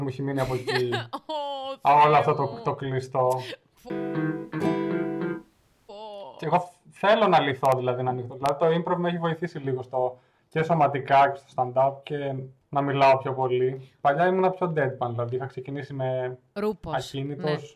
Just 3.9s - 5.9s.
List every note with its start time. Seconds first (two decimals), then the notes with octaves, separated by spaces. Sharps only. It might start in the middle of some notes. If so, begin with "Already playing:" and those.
Already playing: D3 G3 B3 E4
4.15 D#3
4.53 D#3
4.60 D3 E3 G3 B3 E4
4.91 F3
5.21 F3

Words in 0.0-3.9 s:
μου έχει μείνει από εκεί όλο αυτό το, το κλειστό.